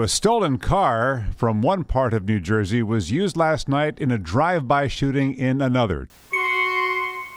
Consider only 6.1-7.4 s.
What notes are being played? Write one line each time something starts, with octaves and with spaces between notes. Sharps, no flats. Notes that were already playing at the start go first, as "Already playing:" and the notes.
F#4 C6 C#7